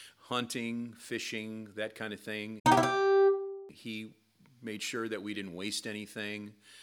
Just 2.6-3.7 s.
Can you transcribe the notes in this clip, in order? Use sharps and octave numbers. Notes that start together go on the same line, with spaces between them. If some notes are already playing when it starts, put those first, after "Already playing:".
D#4
G4
E4
G4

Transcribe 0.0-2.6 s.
hunting, fishing, that kind of thing.